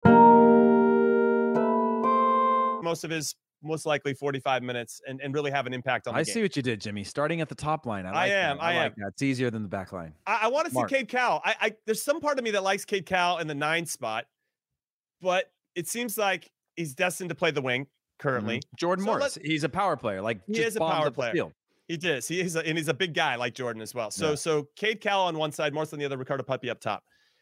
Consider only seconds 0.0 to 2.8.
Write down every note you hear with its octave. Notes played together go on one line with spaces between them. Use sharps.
A#3 D#4 G4 A#4 A#5
A3 B4 E5
C5 D6